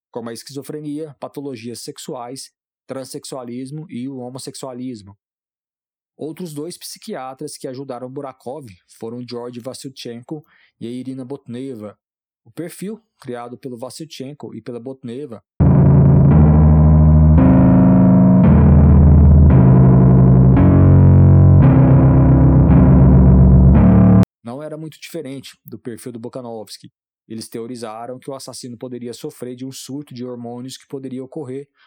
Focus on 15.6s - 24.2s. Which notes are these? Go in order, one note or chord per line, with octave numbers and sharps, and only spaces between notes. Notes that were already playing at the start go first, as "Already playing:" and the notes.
Already playing: E2 C#3 F#3
D#2 D#3 A3
C3 F#3 C4
D#2 C#3 F#3 A3
C2 C3 F#3
F#2 C#3 F#3 C#4
C#2 C3 E3 C4
C#2 C3 F#3 C4
A2 F#3 A3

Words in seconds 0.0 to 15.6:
como a esquizofrenia, patologias sexuais, transexualismo e o homossexualismo. Outros dois psiquiatras que ajudaram Burakov foram George Vassilchenko e Irina Botneva. O perfil criado pelo Vassilchenko e pela Botneva